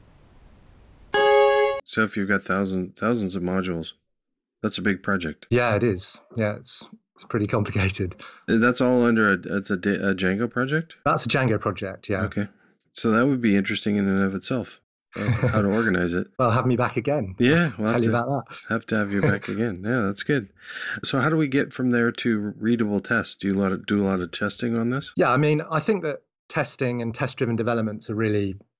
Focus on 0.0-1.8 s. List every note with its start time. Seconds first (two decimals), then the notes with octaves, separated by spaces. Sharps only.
1.14 G#4 C#5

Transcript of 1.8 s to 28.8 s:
So if you've got thousands thousands of modules, that's a big project. Yeah, it is. Yeah, it's it's pretty complicated. That's all under a it's a, a Django project. That's a Django project. Yeah. Okay, so that would be interesting in and of itself. how to organize it. well, have me back again. Yeah, we'll tell you to, about that. Have to have you back again. Yeah, that's good. So, how do we get from there to readable tests? Do you lot of, do a lot of testing on this? Yeah, I mean, I think that testing and test-driven development's a really